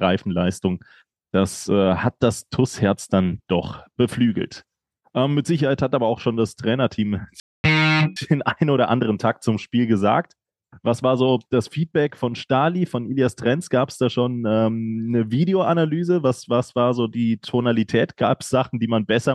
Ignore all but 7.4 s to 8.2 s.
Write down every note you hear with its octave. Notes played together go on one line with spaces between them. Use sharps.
D#3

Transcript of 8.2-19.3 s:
den einen oder anderen Takt zum Spiel gesagt. Was war so das Feedback von Stali, von Ilias Trenz? Gab es da schon ähm, eine Videoanalyse? Was, was war so die Tonalität? Gab es Sachen, die man besser